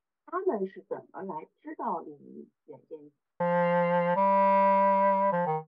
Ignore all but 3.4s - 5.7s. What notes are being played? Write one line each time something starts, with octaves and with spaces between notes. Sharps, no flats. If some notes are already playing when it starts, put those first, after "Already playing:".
Already playing: F3
G3
F3
D#3